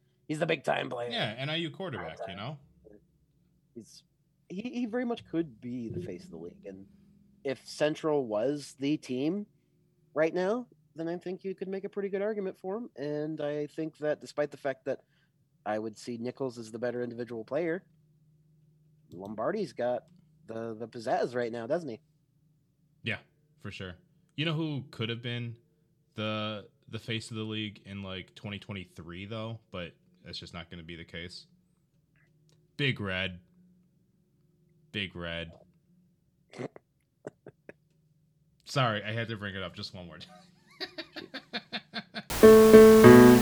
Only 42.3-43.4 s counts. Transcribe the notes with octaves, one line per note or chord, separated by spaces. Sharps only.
A3
A3
B2